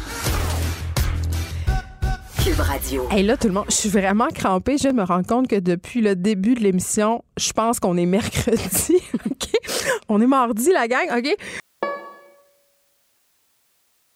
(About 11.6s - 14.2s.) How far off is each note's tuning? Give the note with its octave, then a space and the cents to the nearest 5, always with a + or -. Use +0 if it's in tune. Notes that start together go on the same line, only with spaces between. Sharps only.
C#5 +40